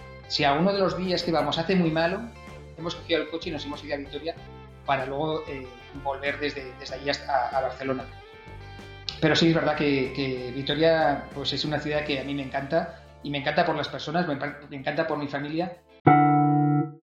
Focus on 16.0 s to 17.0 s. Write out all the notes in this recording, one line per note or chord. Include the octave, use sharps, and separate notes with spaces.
D3 E4 A#4 F#5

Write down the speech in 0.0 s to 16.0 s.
si alguno de los días que vamos hace muy malo, hemos cogido el coche y nos hemos ido a Vitoria para luego eh, volver desde, desde allí hasta a, Barcelona. Pero sí es verdad que, Vitoria pues es una ciudad que a mí me encanta y me encanta por las personas, me encanta por mi familia